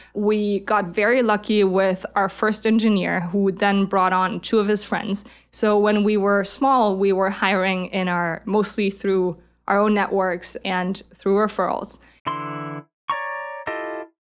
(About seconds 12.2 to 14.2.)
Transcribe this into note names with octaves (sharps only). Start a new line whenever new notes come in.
D3 E3 E4 C6
C#5 D5 A#5 C#6
E4 F4 G4 A4 D#5